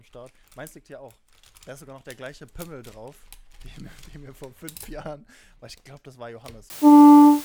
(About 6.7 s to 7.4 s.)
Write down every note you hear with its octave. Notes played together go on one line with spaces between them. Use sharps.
D4